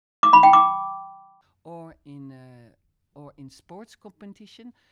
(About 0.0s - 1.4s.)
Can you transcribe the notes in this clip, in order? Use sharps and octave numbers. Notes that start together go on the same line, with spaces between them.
D6
B5
G5
D6